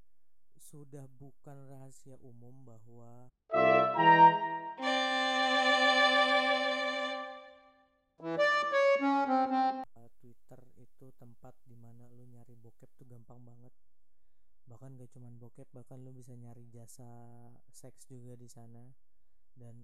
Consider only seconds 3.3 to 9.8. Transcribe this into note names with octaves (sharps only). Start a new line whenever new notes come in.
C2 F4 A4 D5 E5
E3 G#3 E4 G5 A#5
C4 D5
E3
D5
C#5
C#4
C4
C4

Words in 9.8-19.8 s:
uh, Twitter itu tempat di mana lu nyari bokep tuh gampang banget. Bahkan gak cuman bokep bahkan lu bisa nyari jasa seks juga di sana dan